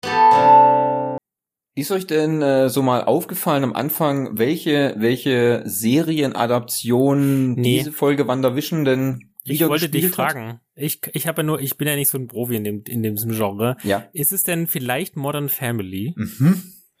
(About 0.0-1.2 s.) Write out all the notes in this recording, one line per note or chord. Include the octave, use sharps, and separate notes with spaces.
B3 G4 A4
C3 G3 D4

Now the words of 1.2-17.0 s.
ist euch denn äh, so mal aufgefallen am Anfang, welche, welche Serienadaption Nee. diese Folge WandaVision denn Ich wollte dich hat? fragen. Ich, ich habe ja nur, ich bin ja nicht so ein Profi in dem, in dem Genre. Ja. Ist es denn vielleicht Modern Family? Mhm.